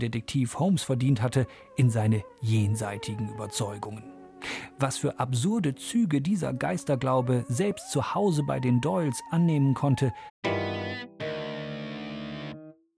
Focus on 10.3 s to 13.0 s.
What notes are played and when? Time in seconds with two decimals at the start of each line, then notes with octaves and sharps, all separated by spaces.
10.45 G2 D#3 E3 G3 B3 F4
11.20 D2 D#3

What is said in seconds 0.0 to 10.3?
Detektiv Holmes verdient hatte, in seine jenseitigen Überzeugungen. Was für absurde Züge dieser Geisterglaube selbst zu Hause bei den Doyles annehmen konnte,